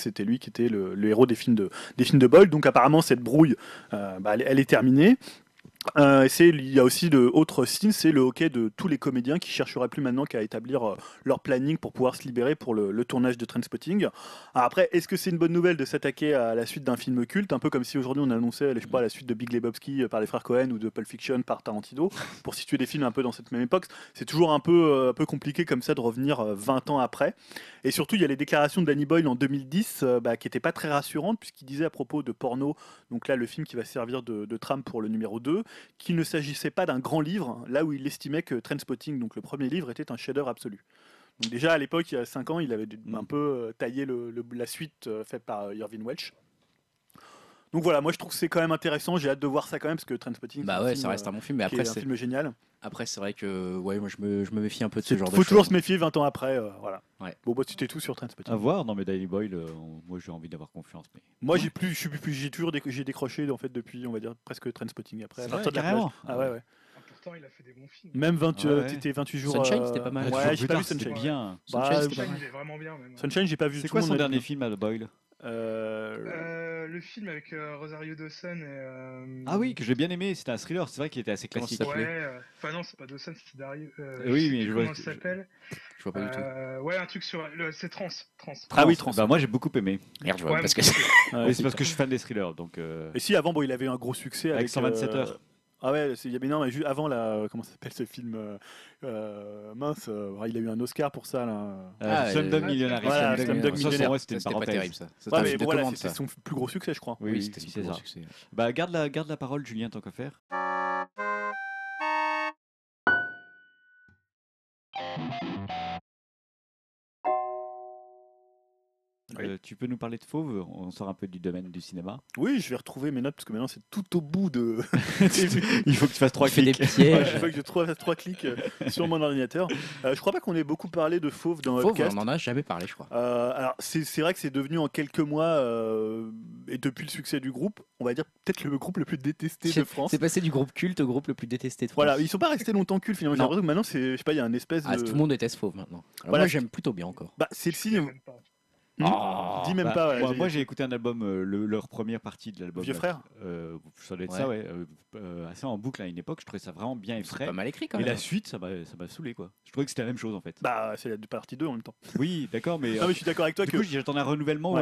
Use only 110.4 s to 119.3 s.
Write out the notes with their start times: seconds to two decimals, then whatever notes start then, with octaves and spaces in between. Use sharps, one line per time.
110.52 F#3 C#4 D5
111.18 G#3 C5
111.51 G5
112.00 D#4 A5 A#5 C#6
113.07 F#6
114.96 C5 D#5 G5
115.16 D#3 B3 E4
115.29 C3 B3 F5
115.41 F3 F#3 B3 C#4 E4
115.56 G2
115.69 F2 D5 F#5
117.25 F#4 D#5 F#5 A#5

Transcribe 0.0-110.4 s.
C'était lui qui était le, héros des films de des. Donc, apparemment, cette brouille, euh, bah, elle est terminée. Euh, il y a aussi de autre signe, c'est le hockey de tous les comédiens qui chercheraient plus maintenant qu'à établir euh, leur planning pour pouvoir se libérer pour le, le tournage de Trainspotting. Alors après, est-ce que c'est une bonne nouvelle de s'attaquer à la suite d'un film culte, un peu comme si aujourd'hui on annonçait, je sais pas, la suite de Big Lebowski euh, par les frères Cohen ou de Pulp Fiction par Tarantino, pour situer des films un peu dans cette même époque. C'est toujours un peu, compliqué comme ça de revenir euh, 20 ans après. Et surtout, il y a les déclarations de Danny Boyle en 2010 euh, bah, qui n'étaient pas très rassurantes, puisqu'il disait à propos de porno, donc là le film qui va servir de, de trame pour le numéro 2, qu'il ne s'agissait pas d'un grand livre, là où il estimait que Trainspotting, donc le premier livre, était un chef-d'œuvre absolu. Donc déjà à l'époque, il y a 5 ans, il avait Mm. un peu euh, taillé le- le- la suite euh, faite par euh, Irvin Welsh. Donc voilà, moi je trouve que c'est quand même intéressant, j'ai hâte de voir ça quand même, parce que Trainspotting, Bah un ouais, ça reste un bon film, mais après, un c'est film génial. Après c'est vrai que ouais, moi je me, je me méfie un peu de ce Il genre faut de toujours choses. se méfier 20 ans après, euh, voilà. Ouais. Bon bah c'était tout sur Trainspotting. À voir, non mais Danny Boyle, euh, moi j'ai envie d'avoir confiance. Mais... Moi, j'ai plus, je suis plus, j'ai toujours déc- j'ai décroché en fait depuis, on va dire presque Trainspotting après. à C'est partir vrai, de la plage. Ah ouais, ouais. Ah, pourtant, il a fait des bons films. Même 20, Ah euh, ouais. t'étais 28 jours. Sunshine, euh, c'était pas mal. Ouais, j'ai pas vu Sunshine. bien. Bah, Sunshine, il est vraiment bien. Même. Sunshine, j'ai pas vu. C'est quoi son dernier film à Boyle Euh, Euh, le film avec euh, Rosario Dawson et. euh, Ah oui, que j'ai bien aimé, c'était un thriller, c'est vrai qu'il était assez classique. ça s'appelait euh, enfin non, c'est pas Dawson, c'est Dario. euh, Euh, oui, sais mais plus je vois Comment ça s'appelle Je vois pas du tout. Euh, Ouais, un truc sur. le- C'est Trans. Trans. Ah oui, Trans. Bah, moi j'ai beaucoup aimé. Merde, je vois Ouais, parce mais que c'est- ouais, Oui, c'est parce que je suis fan des thrillers, donc. euh, Et si avant, bon, il avait un gros succès avec, Avec 127 euh, heures. Ah ouais, c'est- il y avait non, mais juste avant là, comment ça s'appelle ce film euh, euh, mince, euh, il a eu un Oscar pour ça là. euh, Ah, Slumdog euh, Millionnaire. voilà, Slumdog Ça, ouais, c'était ça, pas terrible ça. C'était Ouais, un mais film de voilà, commande, c'était ça. son plus gros succès, je crois. Oui, Oui, c'était son c'est plus gros ça. succès. Bah, garde la, garde la parole, Julien, tant qu'à faire.